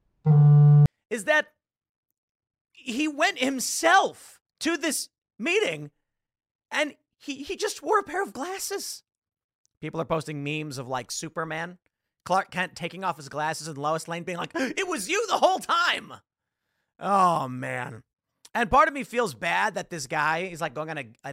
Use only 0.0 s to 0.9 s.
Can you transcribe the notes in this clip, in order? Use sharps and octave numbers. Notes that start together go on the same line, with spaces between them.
D#3
D3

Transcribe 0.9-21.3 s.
is that he went himself to this meeting and he, he just wore a pair of glasses. People are posting memes of like Superman, Clark Kent taking off his glasses, and Lois Lane being like, It was you the whole time. Oh, man. And part of me feels bad that this guy is like going on a, a